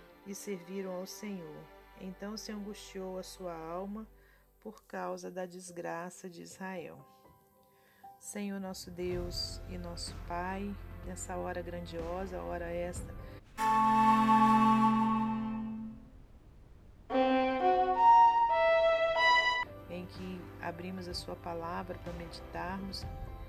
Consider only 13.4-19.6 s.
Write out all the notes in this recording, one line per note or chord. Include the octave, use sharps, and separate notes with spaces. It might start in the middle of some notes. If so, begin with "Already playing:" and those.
C3 A3 C4 A5 C#6
C4
F#4
A#5
E5
B5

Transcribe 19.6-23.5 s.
em que abrimos a Sua palavra para meditarmos.